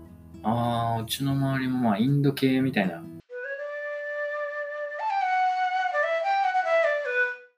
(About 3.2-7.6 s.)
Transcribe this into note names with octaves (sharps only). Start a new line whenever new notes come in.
B4
C#5
D5
A5
G5
F#5
D5
E5
G5
F#5
F#5
E5
D5
B4